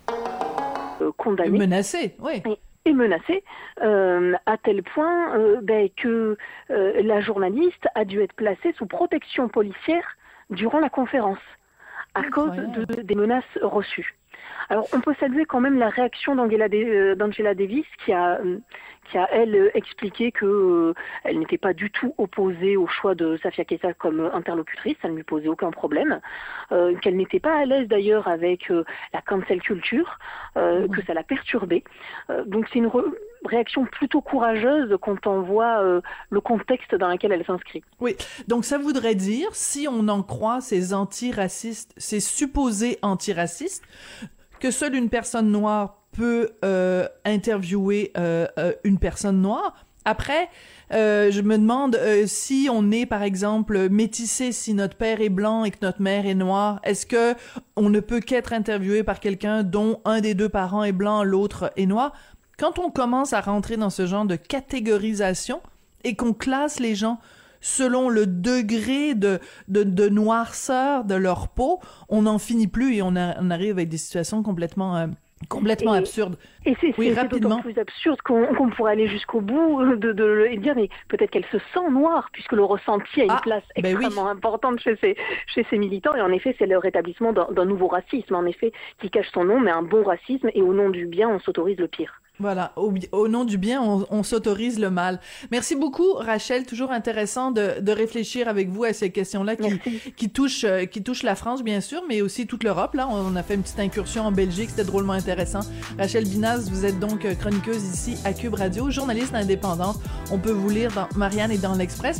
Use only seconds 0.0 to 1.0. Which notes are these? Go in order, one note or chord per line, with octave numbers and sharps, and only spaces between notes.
A#3
F#3
D#3
C#4
F#4